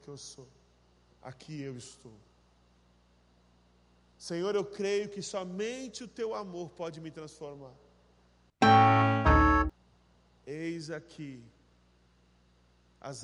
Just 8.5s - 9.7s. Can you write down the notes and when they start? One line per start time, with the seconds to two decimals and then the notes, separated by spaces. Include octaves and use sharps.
8.62 A2 A3 C#4 F#4 A4 G5
9.25 A1 D2 D#4 A4 C#5